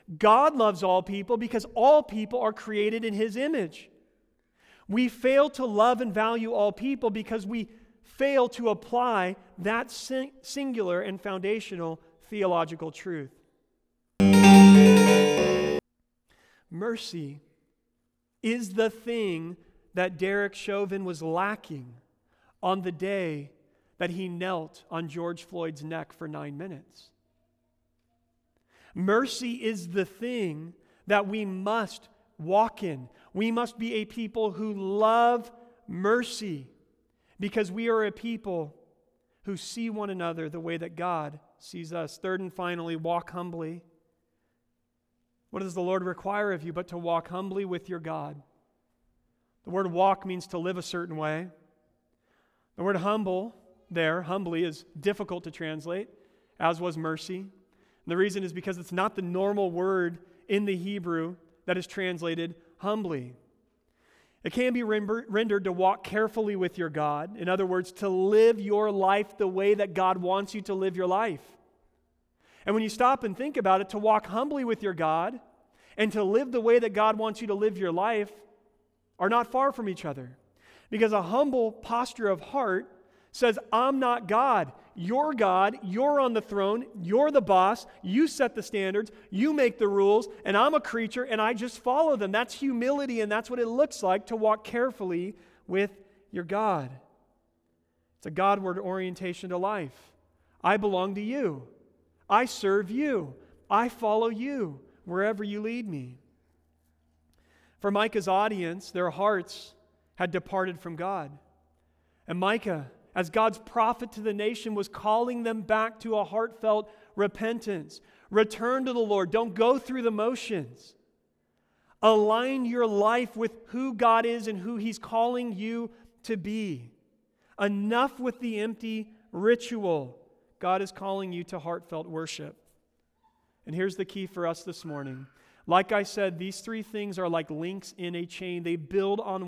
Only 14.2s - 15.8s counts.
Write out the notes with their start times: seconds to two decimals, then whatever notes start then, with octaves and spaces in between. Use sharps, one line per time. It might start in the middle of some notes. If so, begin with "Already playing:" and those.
Already playing: G2
14.33 A#4
14.43 G3 G4
14.54 A#4
14.75 D3
14.86 B4
14.97 A#4
15.06 D3 B4
15.38 D2